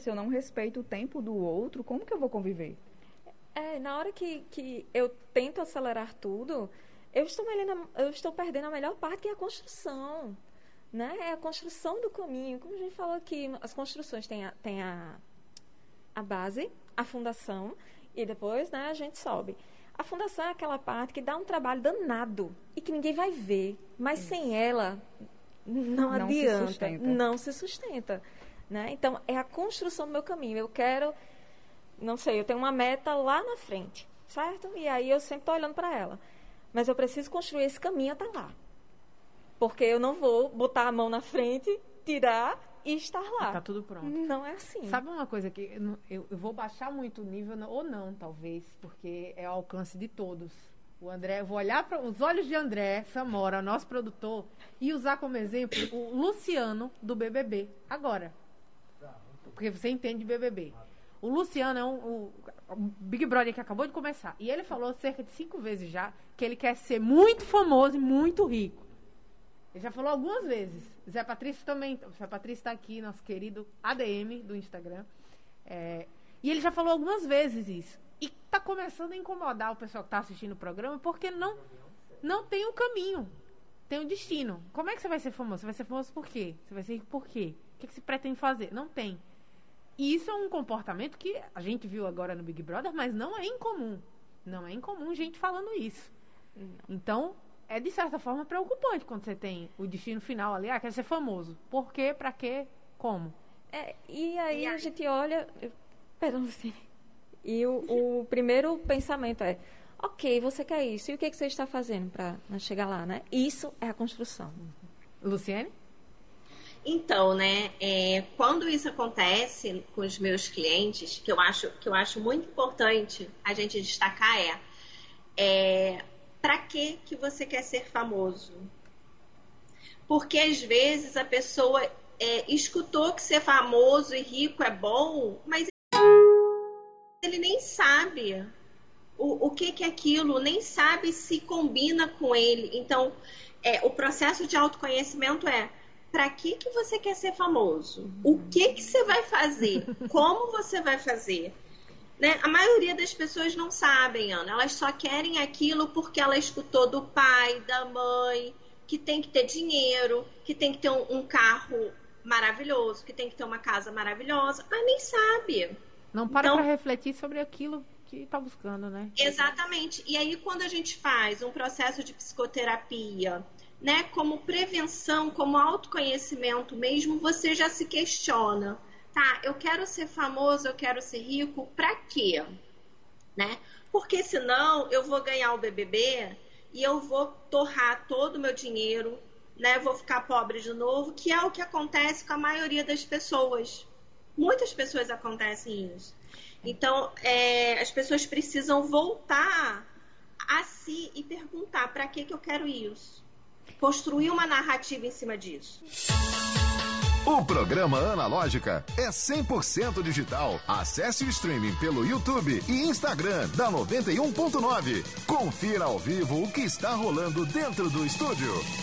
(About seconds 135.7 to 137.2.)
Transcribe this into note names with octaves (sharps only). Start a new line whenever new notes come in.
G#4 B4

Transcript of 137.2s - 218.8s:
ele nem sabe o, o que, que é aquilo, nem sabe se combina com ele. Então, é, o processo de autoconhecimento é para que que você quer ser famoso? O que que você vai fazer? Como você vai fazer? Né? A maioria das pessoas não sabem, Ana. Elas só querem aquilo porque ela escutou do pai, da mãe, que tem que ter dinheiro, que tem que ter um, um carro maravilhoso, que tem que ter uma casa maravilhosa, mas nem sabe. Não para então, para refletir sobre aquilo que está buscando, né? Exatamente. E aí, quando a gente faz um processo de psicoterapia, né, como prevenção, como autoconhecimento mesmo, você já se questiona, tá? Eu quero ser famoso, eu quero ser rico, para quê? Né? Porque senão eu vou ganhar o BBB e eu vou torrar todo o meu dinheiro, né? Vou ficar pobre de novo, que é o que acontece com a maioria das pessoas. Muitas pessoas acontecem isso. Então, é, as pessoas precisam voltar a si e perguntar para que que eu quero isso construir uma narrativa em cima disso. O programa Analógica é 100% digital. Acesse o streaming pelo YouTube e Instagram da 91.9. Confira ao vivo o que está rolando dentro do estúdio.